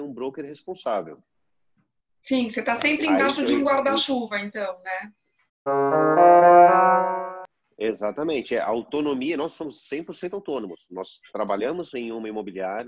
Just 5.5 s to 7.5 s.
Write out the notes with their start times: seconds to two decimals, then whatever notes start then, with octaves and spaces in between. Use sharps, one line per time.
5.66 C#3
5.91 D#3
6.16 F3
6.41 F3
6.68 F#3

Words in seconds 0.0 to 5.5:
um broker responsável. Sim, você está sempre embaixo Aí, de um guarda-chuva, então, né?